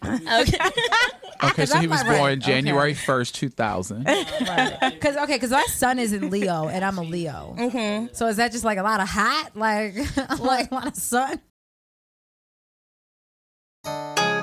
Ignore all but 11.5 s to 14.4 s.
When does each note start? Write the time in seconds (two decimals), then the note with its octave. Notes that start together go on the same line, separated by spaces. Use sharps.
13.85 D3 D#5 A#5
14.17 C#3 F3 G#3 G#4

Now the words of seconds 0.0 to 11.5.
okay. Okay, so he was I'm right. born January 1st, 2000. Because okay, because my son is in Leo and I'm a Leo. Mm-hmm. So is that just like a lot of hot, like like a lot of sun?